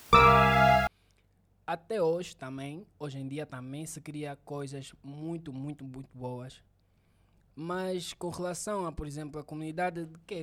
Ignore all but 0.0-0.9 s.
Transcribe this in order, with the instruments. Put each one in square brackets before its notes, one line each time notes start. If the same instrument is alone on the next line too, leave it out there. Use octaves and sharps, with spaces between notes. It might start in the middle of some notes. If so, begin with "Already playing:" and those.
[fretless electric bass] C2 [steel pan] A#4 E6 [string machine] E5 F5 G#5 [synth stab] D6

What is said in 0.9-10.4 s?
Até hoje também, hoje em dia também se cria coisas muito, muito, muito boas. Mas com relação a, por exemplo, a comunidade de quê?